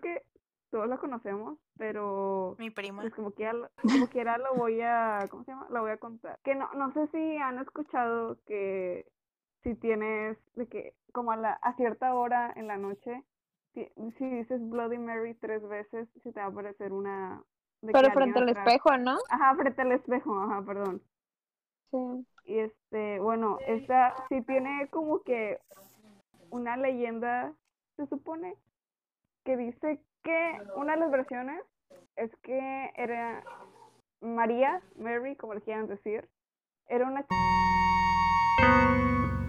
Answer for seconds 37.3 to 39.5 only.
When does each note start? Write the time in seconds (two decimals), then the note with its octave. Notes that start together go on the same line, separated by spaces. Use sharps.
37.31 E1 F#3 A#5 C#6
38.58 C#2 F#2 A#2 B3 C5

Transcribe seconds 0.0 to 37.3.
que todos la conocemos, pero Mi prima. pues como quiera, lo- como quiera lo voy a, ¿cómo se llama? Lo voy a contar. Que no, no sé si han escuchado que si tienes, de que como a la, a cierta hora en la noche, si, si dices Bloody Mary tres veces, se te va a aparecer una de Pero frente al atrás- espejo, ¿no? Ajá, frente al espejo, ajá, perdón. Sí. Y este, bueno, esta sí tiene como que una leyenda, se supone, que dice que una de las versiones es que era María, Mary, como le quieran decir, era una